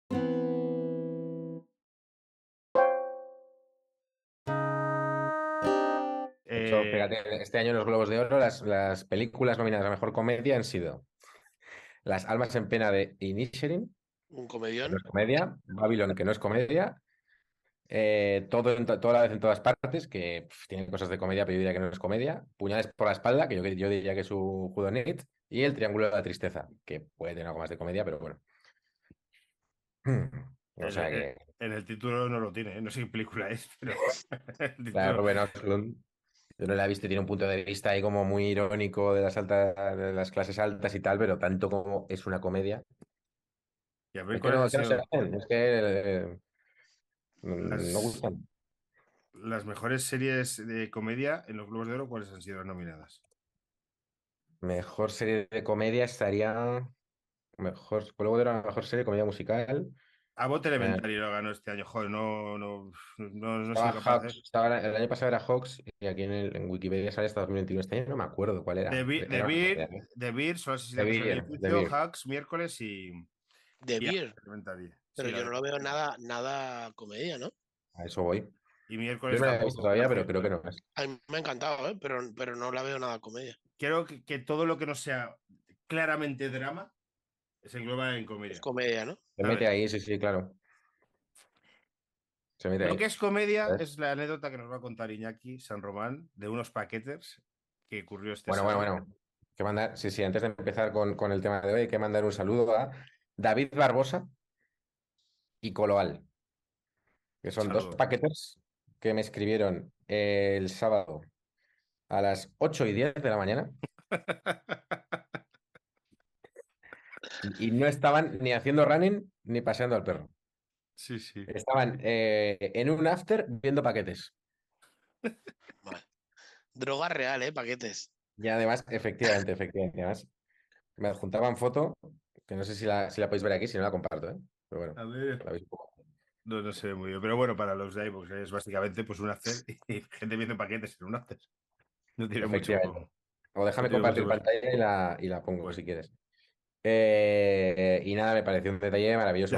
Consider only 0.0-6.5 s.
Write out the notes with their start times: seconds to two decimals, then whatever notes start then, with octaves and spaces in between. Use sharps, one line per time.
0.10 E3 B3 C4
2.75 C5 C#5 F5 G5
4.47 C#3 D#4
5.62 C4 D4 G4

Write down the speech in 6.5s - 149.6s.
Hecho, eh, fíjate, este año en los Globos de Oro, las, las películas nominadas a Mejor Comedia han sido Las Almas en Pena de Inisherin, Un comedión. no es comedia, Babylon, que no es comedia, eh, todo toda la vez en todas partes, que pf, tiene cosas de comedia, pero yo diría que no es comedia, Puñales por la espalda, que yo, yo diría que es un judonit, y El Triángulo de la Tristeza, que puede tener algo más de comedia, pero bueno. O sea que, En el título no lo tiene, ¿eh? no sé qué película es, pero título- la de Ruben Östlund, yo no la he visto, tiene un punto de vista ahí como muy irónico de las altas, de las clases altas y tal, pero tanto como es una comedia. Y a ver Es que no, sido es que eh, Las- gustan. las mejores series de comedia en los Globos de Oro, ¿cuáles han sido las nominadas? Mejor serie de comedia estaría. Mejor, luego de la mejor serie de comedia musical. Abbott Elementary lo ganó este año, joder, no, no, no, no soy Estaba capaz, Hawks, ¿eh? estaba- el año pasado era Hawks y aquí en, el- en Wikipedia sale hasta 2021. Este año no me acuerdo cuál era. The Beer, una Beer, ¿eh? Solo Beer. Hacks, miércoles y, De Beer. Pero Sí, yo no lo veo nada, nada comedia, ¿no? A eso voy. Y Yo miércoles no la he visto todavía, pero creo que no es. A mí me ha encantado, ¿eh? Pero, pero no la veo nada comedia. Creo que, que todo lo que no sea claramente drama se engloba en comedia. Es comedia, ¿no? Se mete ahí, sí, sí, claro. Se mete Lo ahí. que es comedia ¿Ves? es la anécdota que nos va a contar Iñaki San Román de unos paqueters que ocurrió este Bueno, bueno, sábado. bueno. Hay que mandar, sí, sí, antes de empezar con, con el tema de hoy, hay que mandar un saludo a David Barbosa y Coloal, que son dos paqueters que me escribieron el sábado a las 8 y 10 de la mañana Y no estaban ni haciendo running ni paseando al perro. Sí, sí. Estaban eh, en un after viendo paquetes. Vale. Droga real, ¿eh? Paquetes. Y además, efectivamente, efectivamente. Además, me adjuntaban foto, que no sé si la, si la podéis ver aquí, si no la comparto, ¿eh? Pero bueno, A ver. la veis un poco. No, no se ve muy bien. Pero bueno, para los de iVoox es básicamente pues un after y gente viendo paquetes en un after. No tiene mucho. O déjame No compartir pantalla y la, y la pongo Bueno. si quieres. Eh, y nada, me pareció un detalle maravilloso.